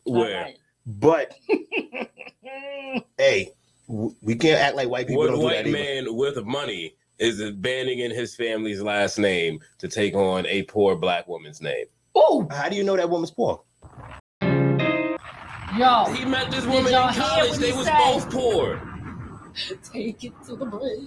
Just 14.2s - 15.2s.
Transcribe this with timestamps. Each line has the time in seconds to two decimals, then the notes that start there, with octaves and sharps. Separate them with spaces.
14.42 C#3 F3 G3
14.79 D#4 E4 C5 D#5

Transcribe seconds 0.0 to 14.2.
Where? But hey, we can't act like white people What don't do white that either. man with money is abandoning his family's last name to take on a poor black woman's name? Oh, How do you know that woman's poor?